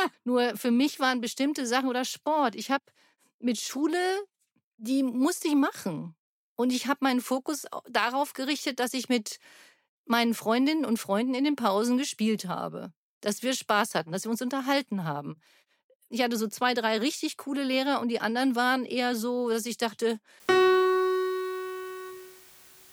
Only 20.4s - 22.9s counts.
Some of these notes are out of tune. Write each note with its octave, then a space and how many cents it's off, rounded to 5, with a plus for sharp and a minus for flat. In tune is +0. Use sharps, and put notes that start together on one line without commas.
F#4 +10